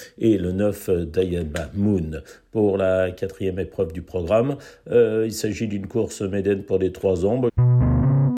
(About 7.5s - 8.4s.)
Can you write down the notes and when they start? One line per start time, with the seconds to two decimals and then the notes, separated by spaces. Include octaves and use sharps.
7.58 B2
7.81 D2 B3
8.03 C#3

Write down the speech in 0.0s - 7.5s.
et le 9 euh, Diana Moon. Pour la quatrième épreuve du programme. Euh, il s'agit d'une course Méden pour les trois ans.